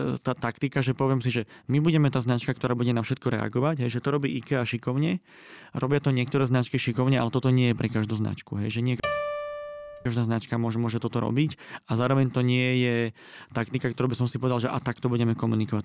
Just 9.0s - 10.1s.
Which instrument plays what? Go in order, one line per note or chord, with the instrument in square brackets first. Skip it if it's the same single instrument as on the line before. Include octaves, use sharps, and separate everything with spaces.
[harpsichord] D5